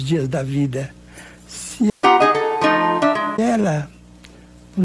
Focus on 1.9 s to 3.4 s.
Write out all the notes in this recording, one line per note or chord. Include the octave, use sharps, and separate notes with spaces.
B3 F4 G4 F#5 A#5
D#4 G#4 D#5
A4
F3 A3 D#4 F4
D4 E5
G#3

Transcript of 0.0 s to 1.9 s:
dias da vida. Se